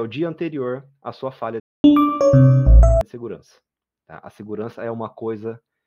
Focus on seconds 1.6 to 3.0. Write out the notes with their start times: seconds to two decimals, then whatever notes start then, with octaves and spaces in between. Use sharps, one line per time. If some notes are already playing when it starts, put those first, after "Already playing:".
1.84 D4
1.96 D6
2.21 C#5
2.33 C3
2.67 A1
2.83 E5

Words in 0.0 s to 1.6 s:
é o dia anterior à sua falha